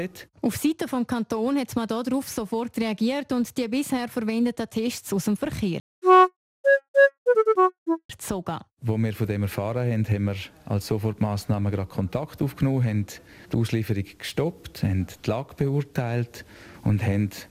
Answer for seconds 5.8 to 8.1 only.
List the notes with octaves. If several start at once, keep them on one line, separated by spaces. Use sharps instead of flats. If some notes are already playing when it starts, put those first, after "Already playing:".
F#4
C#5
C#5
B4
A4
A4
F#4
E4